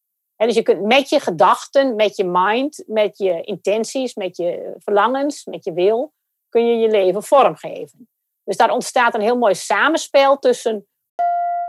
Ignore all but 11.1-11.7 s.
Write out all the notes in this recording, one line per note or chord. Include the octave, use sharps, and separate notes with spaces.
F5